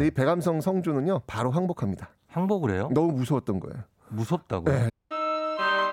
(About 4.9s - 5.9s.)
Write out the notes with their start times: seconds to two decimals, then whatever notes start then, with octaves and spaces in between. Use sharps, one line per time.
5.11 D#4 E6
5.59 G3 D#4 C6